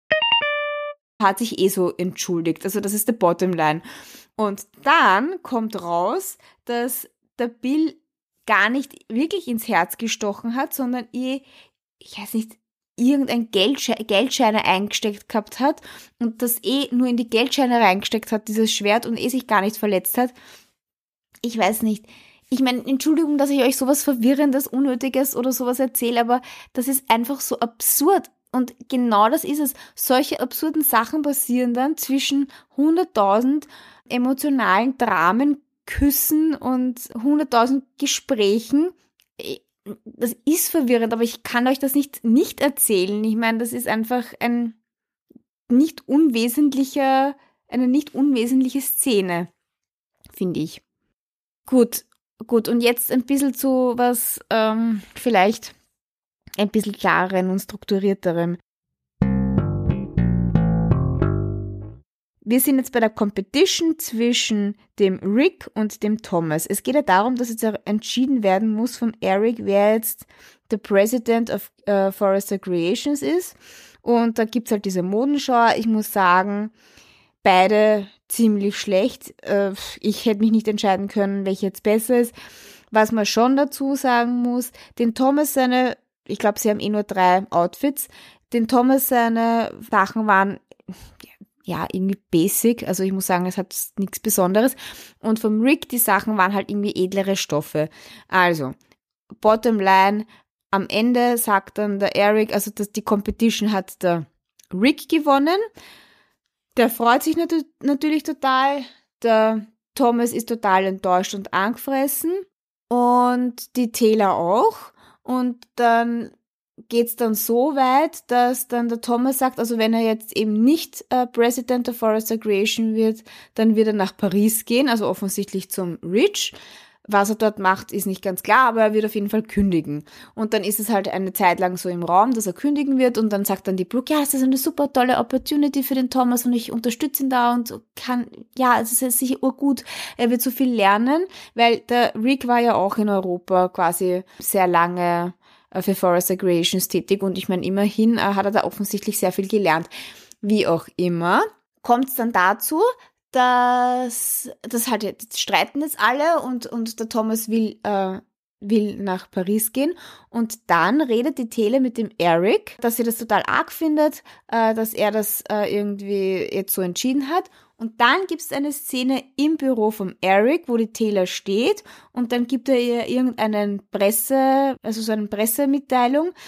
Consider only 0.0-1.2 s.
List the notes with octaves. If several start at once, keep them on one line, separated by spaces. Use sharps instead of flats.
D#5
A#5
A#5
D5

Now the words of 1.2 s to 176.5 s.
hat sich eh so entschuldigt. Also das ist der Bottomline. Und dann kommt raus, dass der Bill gar nicht wirklich ins Herz gestochen hat, sondern eh, ich weiß nicht, irgendein Geldsche Geldscheine eingesteckt gehabt hat und das eh nur in die Geldscheine reingesteckt hat, dieses Schwert und eh sich gar nicht verletzt hat. Ich weiß nicht. Ich meine, Entschuldigung, dass ich euch sowas Verwirrendes, Unnötiges oder sowas erzähle, aber das ist einfach so absurd. Und genau das ist es. Solche absurden Sachen passieren dann zwischen 100.000 emotionalen Dramen, Küssen und 100.000 Gesprächen das ist verwirrend, aber ich kann euch das nicht nicht erzählen. Ich meine, das ist einfach ein nicht unwesentlicher, eine nicht unwesentliche Szene, finde ich. Gut, gut. Und jetzt ein bisschen zu was ähm, vielleicht ein bisschen klareren und strukturierterem. Wir sind jetzt bei der Competition zwischen dem Rick und dem Thomas. Es geht ja darum, dass jetzt entschieden werden muss von Eric, wer jetzt der President of uh, Forester Creations ist. Und da gibt's halt diese Modenschau. Ich muss sagen, beide ziemlich schlecht. Uh, ich hätte mich nicht entscheiden können, welche jetzt besser ist. Was man schon dazu sagen muss, den Thomas seine, ich glaube, sie haben eh nur drei Outfits, den Thomas seine Sachen waren ja, irgendwie basic. Also ich muss sagen, es hat nichts Besonderes. Und vom Rick, die Sachen waren halt irgendwie edlere Stoffe. Also, bottom line, am Ende sagt dann der Eric, also dass die Competition hat der Rick gewonnen. Der freut sich nat natürlich total. Der Thomas ist total enttäuscht und angefressen. Und die Taylor auch. Und dann geht's dann so weit, dass dann der Thomas sagt, also wenn er jetzt eben nicht äh, President of Forest Creation wird, dann wird er nach Paris gehen, also offensichtlich zum Rich. Was er dort macht, ist nicht ganz klar, aber er wird auf jeden Fall kündigen. Und dann ist es halt eine Zeit lang so im Raum, dass er kündigen wird und dann sagt dann die Brooke, ja, es ist eine super tolle Opportunity für den Thomas und ich unterstütze ihn da und kann, ja, es ist sicher urgut, er wird so viel lernen, weil der Rick war ja auch in Europa quasi sehr lange für Forest Creations tätig und ich meine, immerhin äh, hat er da offensichtlich sehr viel gelernt. Wie auch immer, kommt es dann dazu, dass das halt jetzt streiten jetzt alle und, und der Thomas will äh, will nach Paris gehen und dann redet die Tele mit dem Eric, dass sie das total arg findet, äh, dass er das äh, irgendwie jetzt so entschieden hat und dann gibt es eine Szene im Büro vom Eric, wo die Taylor steht. Und dann gibt er ihr irgendeinen Presse, also so eine Pressemitteilung.